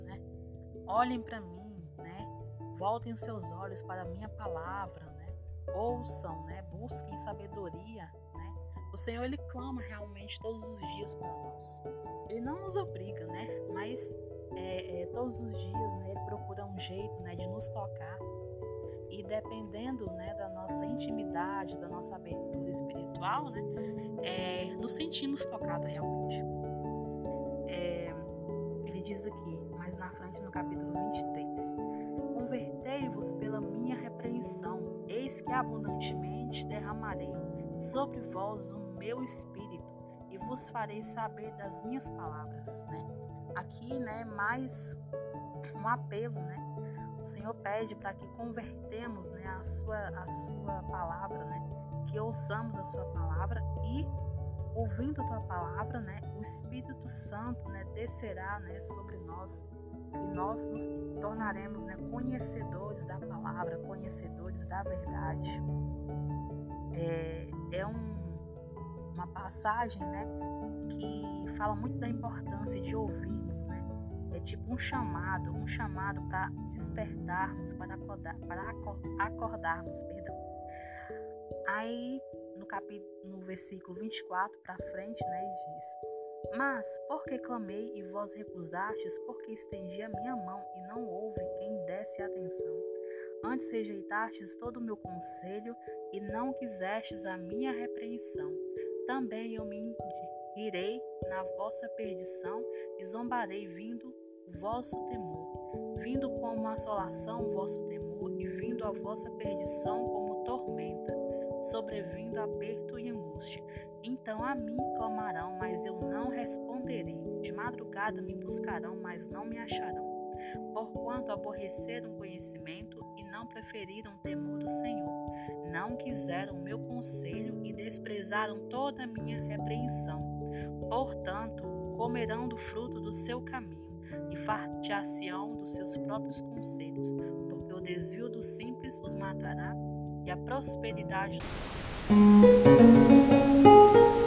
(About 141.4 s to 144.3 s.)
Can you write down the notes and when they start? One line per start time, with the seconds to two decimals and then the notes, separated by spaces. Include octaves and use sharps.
142.10 G#3
142.43 B4
142.65 C#3
142.78 A#3
142.95 C#3
143.09 C#4
143.31 C#4
143.65 G#4
143.94 A#4